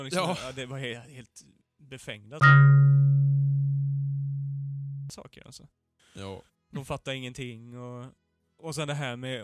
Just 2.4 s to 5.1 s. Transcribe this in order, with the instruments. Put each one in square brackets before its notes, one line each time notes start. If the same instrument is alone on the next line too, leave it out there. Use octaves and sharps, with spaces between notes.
[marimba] C#3 D#6 F6 A#6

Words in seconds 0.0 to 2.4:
liksom, Ja. ja. det var he- helt befängda